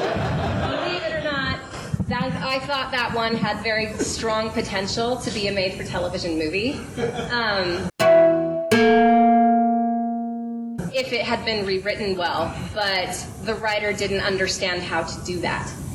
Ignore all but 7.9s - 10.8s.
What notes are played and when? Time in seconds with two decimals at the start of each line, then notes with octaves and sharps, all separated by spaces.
8.00 E2 E4 F#4
8.71 A#3 A4